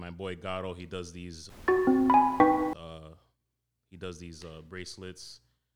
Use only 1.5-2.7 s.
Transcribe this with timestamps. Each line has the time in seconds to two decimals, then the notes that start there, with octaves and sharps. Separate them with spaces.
1.68 F#4 C#6 A6
1.87 C4
2.10 G#5 B5
2.40 D#4 B4 G5 C#6 B6